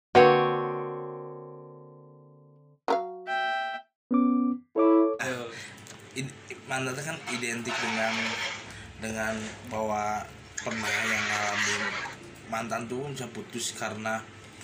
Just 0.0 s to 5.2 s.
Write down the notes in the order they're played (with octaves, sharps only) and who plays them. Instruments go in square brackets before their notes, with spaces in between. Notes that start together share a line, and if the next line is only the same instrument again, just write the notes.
[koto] D3 C4 C#5 [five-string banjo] A#3 F#4 [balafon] B4
[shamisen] F#3 A#4 F5
[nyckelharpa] E5 G5
[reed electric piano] B3 C#4 D6
[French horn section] E4 [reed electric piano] A4 C#5 D6